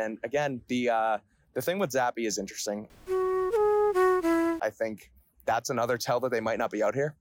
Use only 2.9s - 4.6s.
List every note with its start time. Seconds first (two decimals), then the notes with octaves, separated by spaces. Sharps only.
3.08 F#4
3.52 A#4
3.56 G#4
3.94 F#4
4.22 E4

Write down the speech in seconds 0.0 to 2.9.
And again, the uh, the thing with Zappe is interesting.